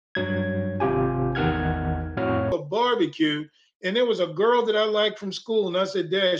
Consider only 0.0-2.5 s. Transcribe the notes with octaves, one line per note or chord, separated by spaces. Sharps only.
G2 F#3 G#6
G#1 C3 F4 G4 G#5
A1 E2 D#3 F#5 F6 G#6
F2 A2 F#4 C#5 F6